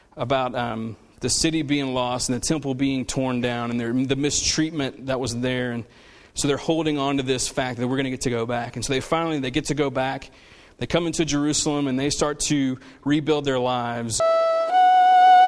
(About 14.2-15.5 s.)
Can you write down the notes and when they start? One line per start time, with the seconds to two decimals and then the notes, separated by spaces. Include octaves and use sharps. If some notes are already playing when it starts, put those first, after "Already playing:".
Already playing: E5
14.72 F#5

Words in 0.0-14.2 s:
about um, the city being lost and the temple being torn down and the mistreatment that was there. And so they're holding on to this fact that we're going to get to go back. And so they finally, they get to go back. They come into Jerusalem and they start to rebuild their lives.